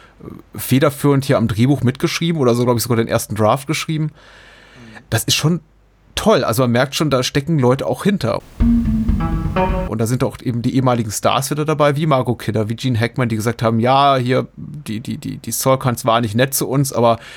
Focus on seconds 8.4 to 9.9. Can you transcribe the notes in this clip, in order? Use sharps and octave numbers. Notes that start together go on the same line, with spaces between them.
A#3
A3
G3
E3
E3
F3
F#3
F3